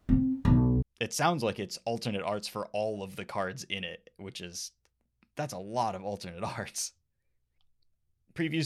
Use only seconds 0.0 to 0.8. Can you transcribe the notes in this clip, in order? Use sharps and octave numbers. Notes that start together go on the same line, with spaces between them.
C4
B1